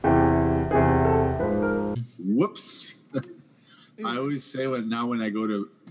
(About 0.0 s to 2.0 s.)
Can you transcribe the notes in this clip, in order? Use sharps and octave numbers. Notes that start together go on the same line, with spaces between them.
E2 C3 E3 G4
E2 C3 E3 G#4
A4
G#2 F3 B4
A#4